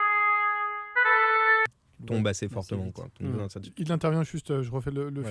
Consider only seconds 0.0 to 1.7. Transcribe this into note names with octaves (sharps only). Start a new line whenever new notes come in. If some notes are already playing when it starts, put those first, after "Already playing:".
Already playing: G#4
B4
A4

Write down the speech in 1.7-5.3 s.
tombe assez assez fortement. Quoi. Tombe. Il intervient juste, euh, je refais le, le Ouais.